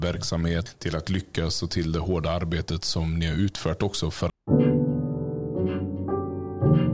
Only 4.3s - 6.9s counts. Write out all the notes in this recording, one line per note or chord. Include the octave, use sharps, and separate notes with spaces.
E1 D#2 D3 F#3 B3 A4
G1 F#2 D3 F#3
G4
F1 D#2 D#3 G4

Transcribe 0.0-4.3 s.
verksamhet, till att lyckas och till det hårda arbetet som ni har utfört också för